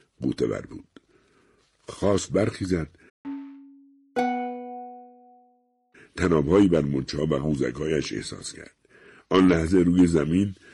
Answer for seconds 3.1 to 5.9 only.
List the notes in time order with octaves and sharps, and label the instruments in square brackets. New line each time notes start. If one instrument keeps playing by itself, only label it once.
[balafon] C#4
[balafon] B3 [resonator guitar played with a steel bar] B4 F#5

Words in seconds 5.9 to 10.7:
تنابهایی بر منچه و حوزکهایش احساس کرد. آن لحظه روی زمین